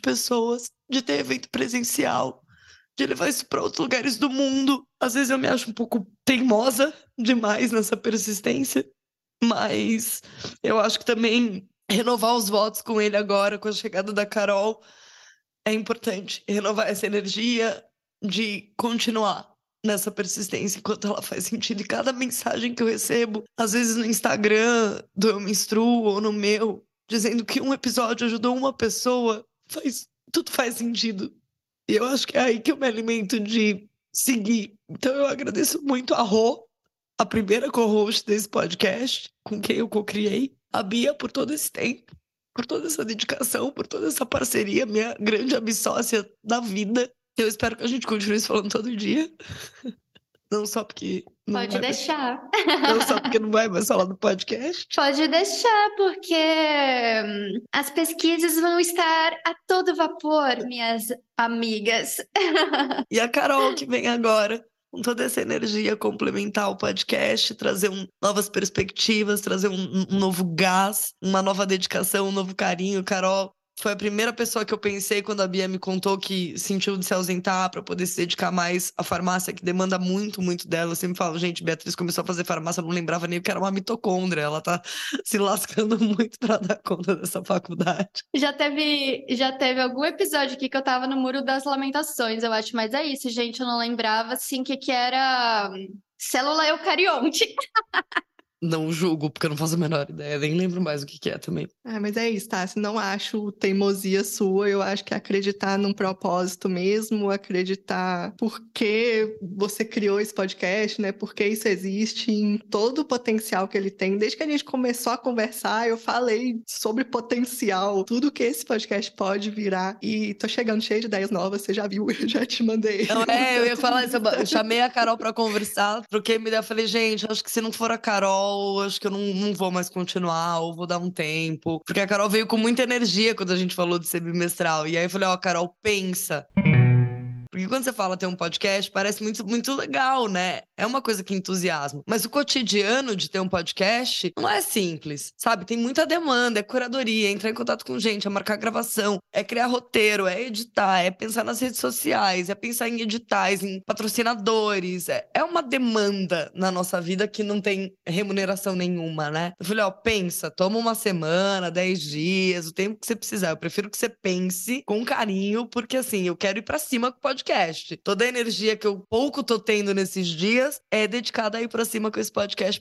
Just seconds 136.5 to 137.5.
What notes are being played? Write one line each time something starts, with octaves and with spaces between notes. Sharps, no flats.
G3
D#3
B2